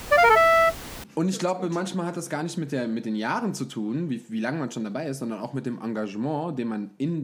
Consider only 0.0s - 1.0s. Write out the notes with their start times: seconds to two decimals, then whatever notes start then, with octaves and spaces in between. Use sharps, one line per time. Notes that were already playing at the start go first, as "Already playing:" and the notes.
0.12 D5
0.18 F5
0.24 A#4
0.30 A4
0.36 E5